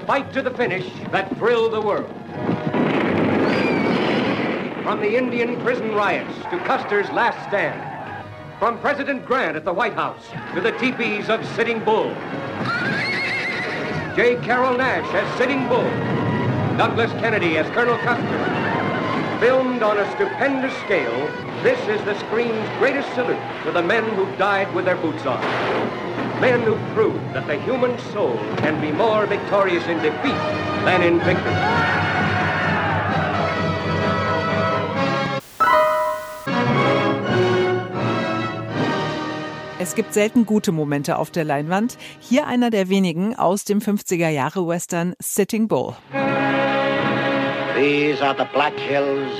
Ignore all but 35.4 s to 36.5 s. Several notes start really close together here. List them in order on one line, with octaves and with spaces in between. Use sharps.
E6 F#6 B5 C6 D#5